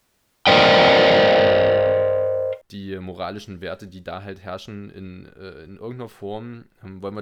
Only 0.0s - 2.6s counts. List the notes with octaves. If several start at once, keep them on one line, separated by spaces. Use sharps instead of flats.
A#4 C5 D5 D#5 G5